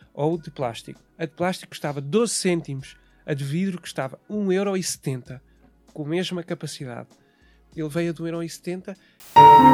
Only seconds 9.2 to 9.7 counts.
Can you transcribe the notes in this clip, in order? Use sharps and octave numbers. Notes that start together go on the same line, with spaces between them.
D3 A#5
C4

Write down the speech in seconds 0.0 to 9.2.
ou de plástico. A de plástico custava 12 cêntimos, a de vidro custava 1,70€, com a mesma capacidade. Ele veio a de 1,70€